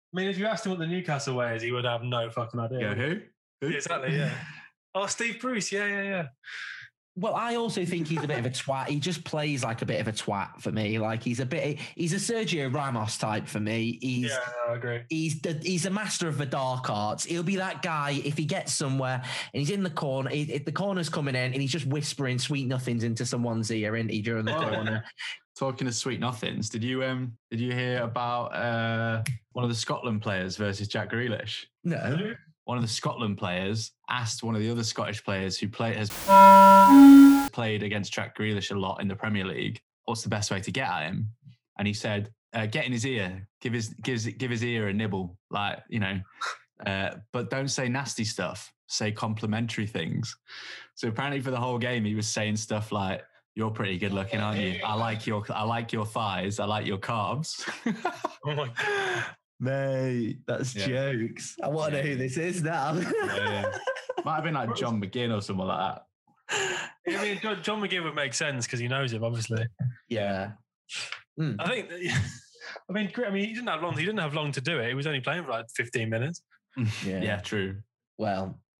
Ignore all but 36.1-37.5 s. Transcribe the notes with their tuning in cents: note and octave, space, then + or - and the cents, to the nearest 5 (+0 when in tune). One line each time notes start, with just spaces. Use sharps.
G3 -10
C#4 +0